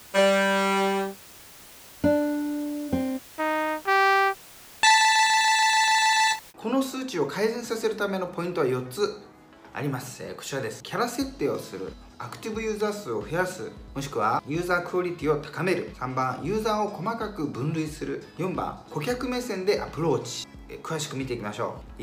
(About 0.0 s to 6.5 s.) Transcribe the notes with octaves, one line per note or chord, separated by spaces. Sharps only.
G3
D4
C4
D#4
G4
A5 B6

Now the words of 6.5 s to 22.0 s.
この数値を改善させるためのポイントは4つ。あります、えーこちらです。キャラ設定をする。アクティブユーザー数を増やす。もしくはユーザークオリティを高める。3番ユーザーを細かく分類する。4番顧客目線でアプローチ。えー詳しく見ていきましょう。